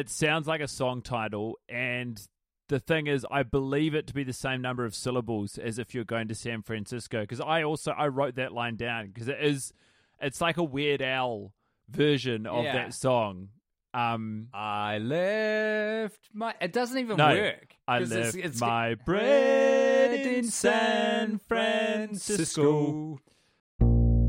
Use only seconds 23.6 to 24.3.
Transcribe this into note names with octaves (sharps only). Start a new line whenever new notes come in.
A#1